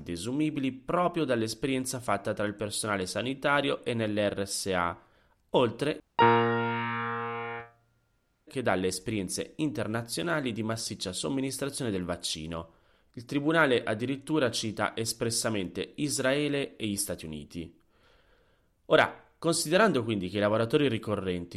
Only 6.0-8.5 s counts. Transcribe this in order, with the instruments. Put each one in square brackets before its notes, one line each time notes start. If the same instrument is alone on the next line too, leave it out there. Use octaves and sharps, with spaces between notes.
[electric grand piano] A#2 A#4 A#5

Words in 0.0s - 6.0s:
desumibili proprio dall'esperienza fatta tra il personale sanitario e nell'RSA, oltre